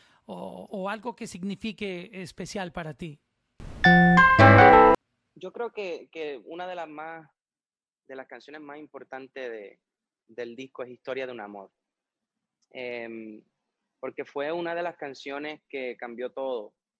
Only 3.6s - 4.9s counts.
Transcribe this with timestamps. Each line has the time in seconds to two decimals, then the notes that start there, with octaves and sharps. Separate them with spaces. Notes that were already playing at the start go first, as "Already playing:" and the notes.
3.84 F3 F#5 A6
4.17 C5 C6
4.39 G#2 E3 G3 C4 C#5
4.58 G#4 C#5 F#5
4.73 A4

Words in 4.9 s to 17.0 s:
Yo creo que, que, una de las más, de las canciones más importantes de, del disco es Historia de un Amor. Em, porque fue una de las canciones que cambió todo